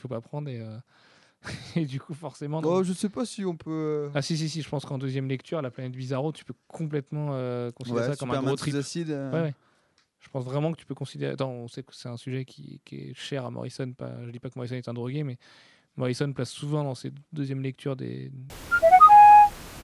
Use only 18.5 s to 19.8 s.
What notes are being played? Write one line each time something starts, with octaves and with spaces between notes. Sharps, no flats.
F6
E5
F#5
D#6
G#5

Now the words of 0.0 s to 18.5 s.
faut pas prendre et, et du coup forcément. Oh, je sais pas si on peut. euh, Ah si si si, je pense qu'en deuxième lecture, la planète Bizarro, tu peux complètement euh, considérer ouais, ça comme un gros trip. acide. euh, Ouais, ouais. Je pense vraiment que tu peux considérer. Attends, on sait que c'est un sujet qui, qui est cher à Morrison. Pas... Je dis pas que Morrison est un drogué, mais Morrison place souvent dans ses deuxièmes lectures des,